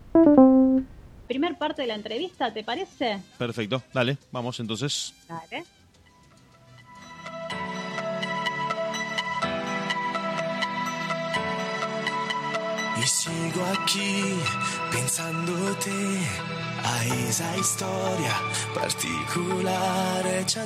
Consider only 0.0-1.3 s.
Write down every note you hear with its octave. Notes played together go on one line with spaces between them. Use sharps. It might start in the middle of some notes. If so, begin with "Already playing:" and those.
E4
D4
C4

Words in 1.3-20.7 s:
primera parte de la entrevista, ¿te parece? Perfecto, dale, vamos entonces. Dale. Sigo aquí pensándote a esa historia particular hecha